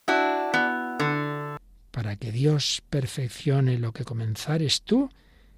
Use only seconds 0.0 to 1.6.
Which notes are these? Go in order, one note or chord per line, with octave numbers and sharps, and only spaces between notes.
D4 E4 F#4
B3
D3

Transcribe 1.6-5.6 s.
Para que Dios perfeccione lo que comenzares tú,